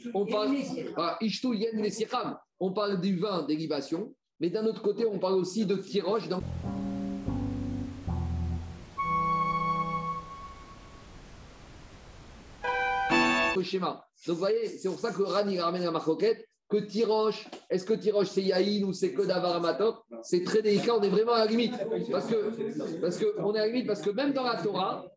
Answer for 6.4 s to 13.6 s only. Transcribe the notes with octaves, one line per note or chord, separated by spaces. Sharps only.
E1
A#2 G3 A#3 C#4
G1 F2 B3 C#4
E2 B2 F3
C2 E3 C#6
B4 G5 B5
E3 B3 E4 C#5 A5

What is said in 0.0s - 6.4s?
on parle. Ishtu Yen On parle du vin, dérivation, mais d'un autre côté, on parle aussi de tiroche dans